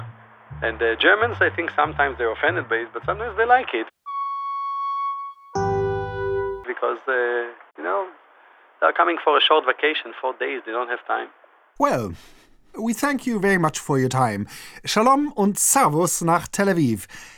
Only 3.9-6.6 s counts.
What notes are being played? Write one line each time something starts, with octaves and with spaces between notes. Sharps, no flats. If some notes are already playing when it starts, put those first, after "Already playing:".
C#6
G#1 F2 G4 B4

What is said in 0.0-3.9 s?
and the Germans, I think sometimes they're offended by it, but sometimes they like it